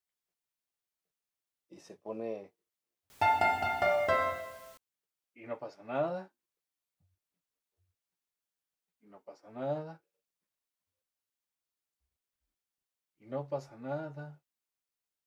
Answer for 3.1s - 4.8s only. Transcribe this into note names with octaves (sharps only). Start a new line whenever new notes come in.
F5 A5
F5 A5
F5 A5
D5 F5
C5 E5